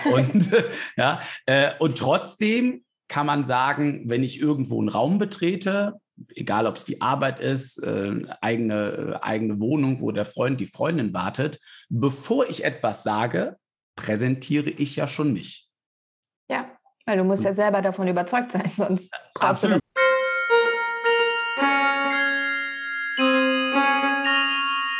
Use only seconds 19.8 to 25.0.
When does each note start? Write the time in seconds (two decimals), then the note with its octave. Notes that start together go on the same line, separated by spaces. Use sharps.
19.97 C5 F6 A#6 C#7
20.50 A#4
21.04 A#4 F6 A#6 F7
21.58 C#4
22.10 F6 G#6 C7
23.17 C4 D#6 G#6 D#7 F#7
23.72 C#4
24.24 C#6 F6 A#6 F7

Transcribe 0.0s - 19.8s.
ja und, ja, äh, und trotzdem kann man sagen, wenn ich irgendwo einen Raum betrete, egal ob es die Arbeit ist, äh, eigene, äh, eigene Wohnung, wo der Freund, die Freundin wartet, bevor ich etwas sage, präsentiere ich ja schon mich. Ja, weil du musst ja selber davon überzeugt sein, sonst brauchst Absolut.